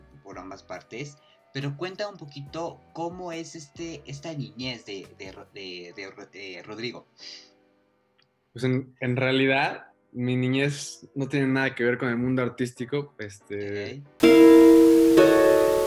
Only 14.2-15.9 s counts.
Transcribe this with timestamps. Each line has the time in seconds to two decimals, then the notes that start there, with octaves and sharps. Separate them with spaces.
14.23 E4 A#4 F5
15.17 F#4 A4 C#5 D#5